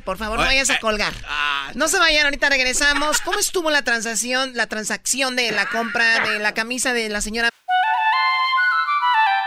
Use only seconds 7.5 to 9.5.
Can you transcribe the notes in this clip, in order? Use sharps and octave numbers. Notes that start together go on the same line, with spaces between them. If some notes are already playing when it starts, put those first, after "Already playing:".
F#5
A5
B5
A5
C6
F#6
E6
D6
B5
A5
G5